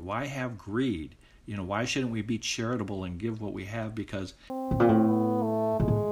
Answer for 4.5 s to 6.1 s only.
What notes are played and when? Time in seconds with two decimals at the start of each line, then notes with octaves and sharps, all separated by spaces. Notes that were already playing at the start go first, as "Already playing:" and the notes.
Already playing: C4
4.71 A2
4.80 A#2
4.89 A2
5.07 B3
5.43 A3
5.80 A#2 G#3
5.88 A2